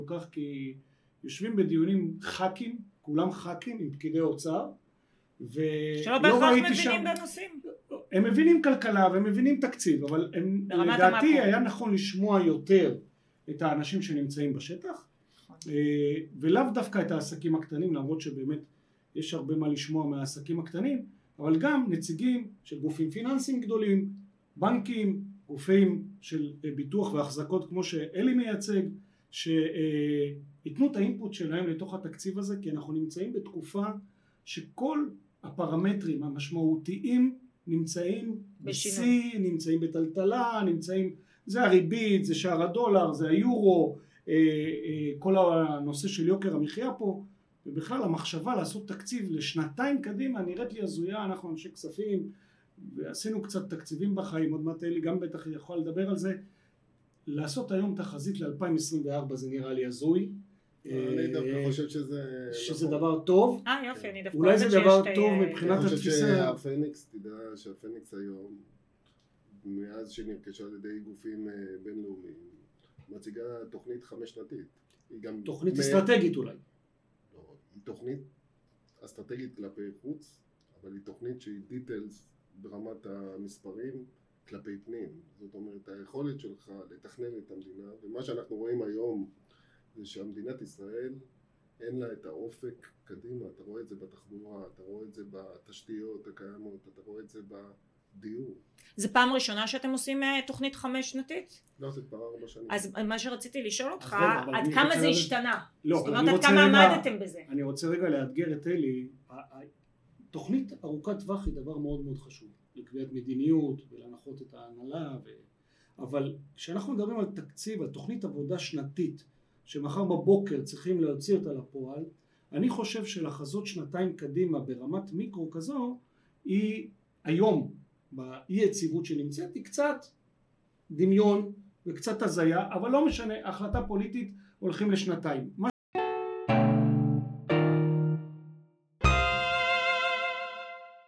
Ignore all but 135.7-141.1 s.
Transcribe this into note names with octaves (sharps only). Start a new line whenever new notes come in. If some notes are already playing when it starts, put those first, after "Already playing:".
F#4 A4
B2 D3 A3 C#5 E5 G5
D#3 D#4 F4 A#4 D5
C2 C5 F5 D#6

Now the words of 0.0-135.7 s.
כך כי יושבים בדיונים ח"כים, כולם ח"כים עם פקידי אוצר שלא בהכרח מבינים שם, בנושאים. הם מבינים כלכלה והם מבינים תקציב אבל הם, לדעתי המקום. היה נכון לשמוע יותר את האנשים שנמצאים בשטח נכון. ולאו דווקא את העסקים הקטנים למרות שבאמת יש הרבה מה לשמוע מהעסקים הקטנים אבל גם נציגים של גופים פיננסיים גדולים, בנקים, גופים של ביטוח והחזקות כמו שאלי מייצג שייתנו את האינפוט שלהם לתוך התקציב הזה כי אנחנו נמצאים בתקופה שכל הפרמטרים המשמעותיים נמצאים בשיא, נמצאים בטלטלה, נמצאים, זה הריבית, זה שער הדולר, זה היורו, כל הנושא של יוקר המחיה פה ובכלל המחשבה לעשות תקציב לשנתיים קדימה נראית לי הזויה, אנחנו אנשי כספים ועשינו קצת תקציבים בחיים, עוד מעט אלי גם בטח יכול לדבר על זה. לעשות היום תחזית ל-2024 זה נראה לי הזוי. אני דווקא חושב שזה שזה דבר טוב. אה יופי אני דווקא אולי זה דבר טוב מבחינת התפיסה אני חושב שהפניקס תדע שהפניקס היום מאז שנרכשה על ידי גופים בינלאומיים מציגה תוכנית חמש שנתית תוכנית אסטרטגית אולי. לא, היא תוכנית אסטרטגית כלפי חוץ אבל היא תוכנית שהיא דיטלס ברמת המספרים כלפי פנים. זאת אומרת היכולת שלך לתכנן את המדינה ומה שאנחנו רואים היום זה שמדינת ישראל אין לה את האופק קדימה, אתה רואה את זה בתחבורה, אתה רואה את זה בתשתיות הקיימות, אתה רואה את זה בדיור. זה פעם ראשונה שאתם עושים תוכנית חמש שנתית? לא, זה כבר ארבע שנים. אז מה שרציתי לשאול אותך, עד כמה זה השתנה? לא, זאת אומרת, עד כמה עמדתם בזה? אני רוצה רגע לאתגר את אלי, תוכנית ארוכת טווח היא דבר מאוד מאוד חשוב, לקביעת מדיניות ולהנחות את ההנהלה, ו... אבל כשאנחנו מדברים על תקציב, על תוכנית עבודה שנתית שמחר בבוקר צריכים להוציא אותה לפועל, אני חושב שלחזות שנתיים קדימה ברמת מיקרו כזו היא היום באי יציבות שנמצאת היא קצת דמיון וקצת הזיה אבל לא משנה החלטה פוליטית הולכים לשנתיים. מה